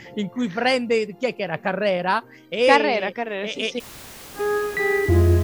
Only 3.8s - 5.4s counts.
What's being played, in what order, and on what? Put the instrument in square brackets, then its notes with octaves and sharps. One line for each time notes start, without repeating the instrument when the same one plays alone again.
[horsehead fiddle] G#4
[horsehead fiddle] G4 G#4 [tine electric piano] B6
[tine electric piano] F2 F4 [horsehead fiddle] G#3 E4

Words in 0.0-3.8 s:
in cui prende, chi è che era, Carrera? E, Carrera, Carrera, e, sì, e- sì.